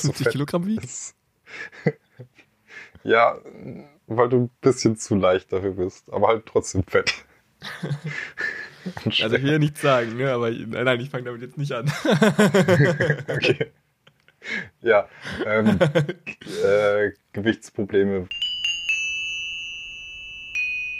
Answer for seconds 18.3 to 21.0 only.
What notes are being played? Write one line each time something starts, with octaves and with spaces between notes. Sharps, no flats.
F7
F#7
F7
E7
D#7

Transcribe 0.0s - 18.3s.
so 850 fett Kilogramm wiege? Ja, weil du ein bisschen zu leicht dafür bist, aber halt trotzdem fett. Also ich will ja nichts sagen, ne? aber ich, nein, nein, ich fange damit jetzt nicht an. okay. Ja, ähm, äh, Gewichtsprobleme